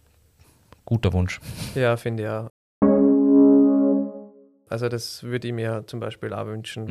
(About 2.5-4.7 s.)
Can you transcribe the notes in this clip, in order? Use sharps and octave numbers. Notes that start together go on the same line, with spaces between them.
G#3 C#4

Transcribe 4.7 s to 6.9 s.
Also das würde ich mir zum Beispiel auch wünschen, mhm.